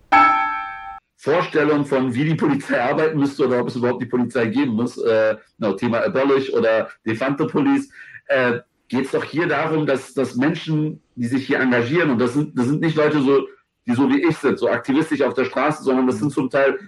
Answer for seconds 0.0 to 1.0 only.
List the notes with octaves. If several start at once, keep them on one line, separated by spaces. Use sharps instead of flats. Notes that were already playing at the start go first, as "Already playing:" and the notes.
G5 A5 E6 G#6 C#7 E7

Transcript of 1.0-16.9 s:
Vorstellung von, wie die Polizei arbeiten müsste oder ob es überhaupt die Polizei geben muss, äh, no, Thema Abolish oder Defante Police, äh, geht es doch hier darum, dass, dass Menschen, die sich hier engagieren, und das sind, das sind nicht Leute so, die so wie ich sind, so aktivistisch auf der Straße, sondern das sind zum Teil